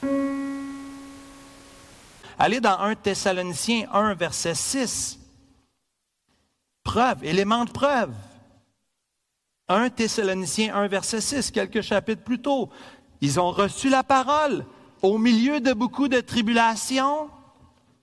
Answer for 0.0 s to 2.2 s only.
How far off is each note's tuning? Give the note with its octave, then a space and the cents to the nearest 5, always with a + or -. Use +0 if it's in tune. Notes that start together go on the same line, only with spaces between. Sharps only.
C#4 -10